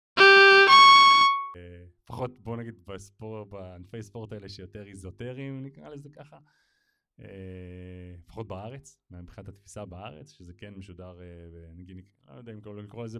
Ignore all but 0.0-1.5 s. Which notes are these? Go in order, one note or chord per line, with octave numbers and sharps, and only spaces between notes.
G4
C#6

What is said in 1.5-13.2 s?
לפחות בוא נגיד בספור, בענפי ספורט האלה שיותר איזוטריים, נקרא לזה ככה, לפחות בארץ, מבחינת התפיסה בארץ, שזה כן משודר, אה, נגיד, לא יודע אם לקרוא לזה